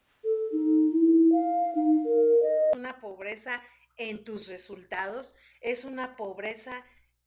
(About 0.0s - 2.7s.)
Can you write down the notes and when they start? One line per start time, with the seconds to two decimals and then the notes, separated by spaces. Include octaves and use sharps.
0.24 A4
0.52 D#4
0.91 E4
1.32 F5
1.75 D#4
2.04 A#4
2.43 D#5